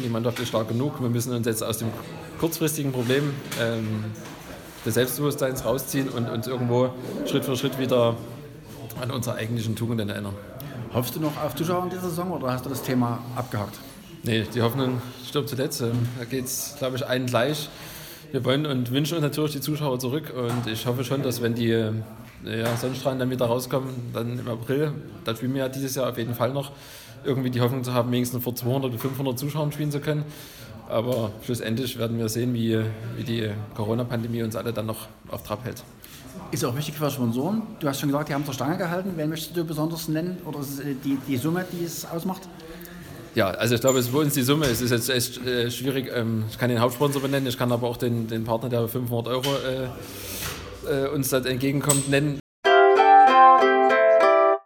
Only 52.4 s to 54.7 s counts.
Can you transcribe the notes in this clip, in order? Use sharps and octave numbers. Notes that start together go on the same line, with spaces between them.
E4 G4 C5 F5
D4 A4 E5 G5
C4 F4 C5 G5
A3 C4 G4
A3 C4 E4
E4 G4 D5